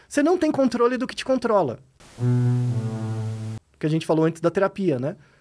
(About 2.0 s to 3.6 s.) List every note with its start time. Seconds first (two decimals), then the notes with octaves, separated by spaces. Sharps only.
2.18 B2
2.65 A2